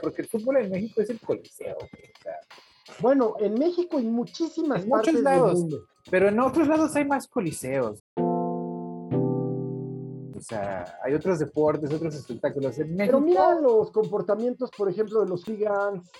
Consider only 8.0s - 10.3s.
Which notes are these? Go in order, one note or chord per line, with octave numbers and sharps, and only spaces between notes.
F3 B3 F4 A4
C3 E3 B3 D4 G4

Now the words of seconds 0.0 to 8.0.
porque el fútbol en México es el coliseo. O sea, bueno, en México y muchísimas muchos lados, pero en otros lados hay más coliseos,